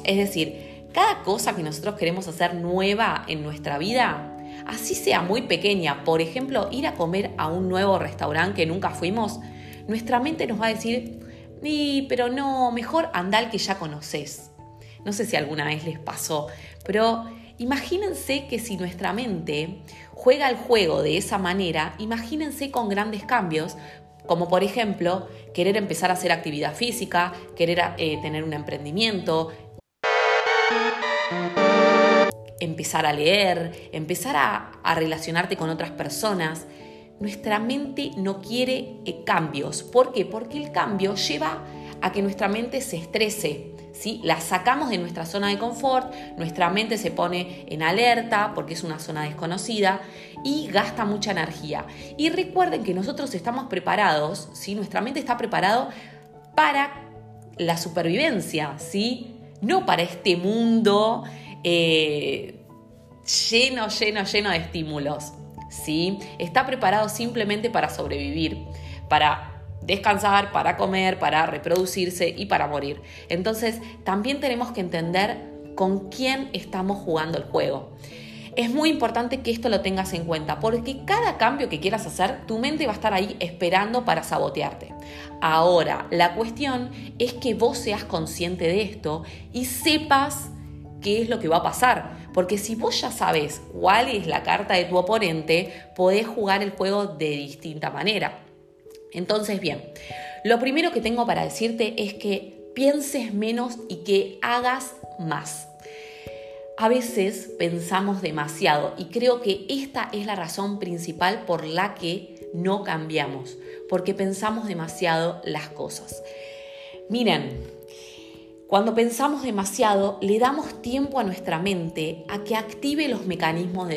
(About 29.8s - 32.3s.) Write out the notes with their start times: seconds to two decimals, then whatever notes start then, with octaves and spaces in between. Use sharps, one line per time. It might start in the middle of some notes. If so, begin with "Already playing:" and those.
30.04 A4 B4 C#5 D#5 F5 G5
30.46 A4 A#4 F#5 G5 C#6
30.70 A#3 A4 G#5 D#6
31.02 D5 A#5 B5
31.31 F3
31.57 G3 A3 D4 A#4 D5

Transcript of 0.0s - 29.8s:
Es decir, cada cosa que nosotros queremos hacer nueva en nuestra vida, así sea muy pequeña, por ejemplo, ir a comer a un nuevo restaurante que nunca fuimos, nuestra mente nos va a decir, ni, pero no, mejor anda al que ya conoces. No sé si alguna vez les pasó, pero imagínense que si nuestra mente juega el juego de esa manera, imagínense con grandes cambios, como por ejemplo querer empezar a hacer actividad física, querer eh, tener un emprendimiento,